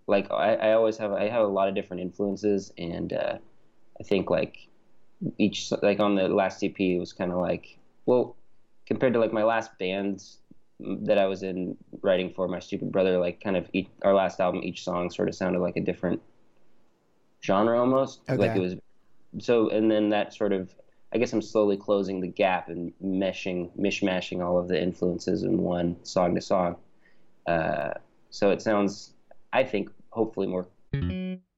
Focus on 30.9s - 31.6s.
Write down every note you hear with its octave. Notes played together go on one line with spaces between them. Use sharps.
C#3
F2
F#3